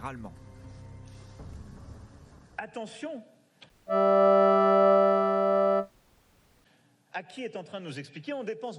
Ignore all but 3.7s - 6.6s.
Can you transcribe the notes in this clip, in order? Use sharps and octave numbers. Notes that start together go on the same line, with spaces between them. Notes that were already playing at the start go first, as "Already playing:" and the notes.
G3 D5 E5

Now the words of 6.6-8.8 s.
à qui est en train de nous expliquer on dépense